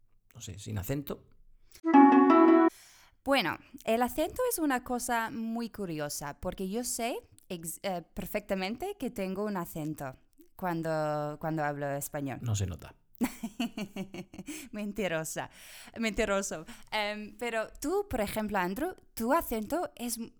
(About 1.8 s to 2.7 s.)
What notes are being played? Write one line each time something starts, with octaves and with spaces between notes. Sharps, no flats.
E4
C#4 F#4
C#4
E4
E4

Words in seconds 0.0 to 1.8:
no sé, sin acento?